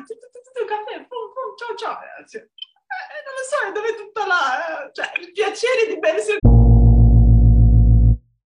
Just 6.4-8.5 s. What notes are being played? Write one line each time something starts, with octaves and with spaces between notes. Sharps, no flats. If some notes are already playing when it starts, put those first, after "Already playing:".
A1 A#2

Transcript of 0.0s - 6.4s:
tu, tu, caffè, pum, pum, ciao ciao. Eh, eh, non lo so, dove tutto là? Eh? Cioè, il piacere di bersi un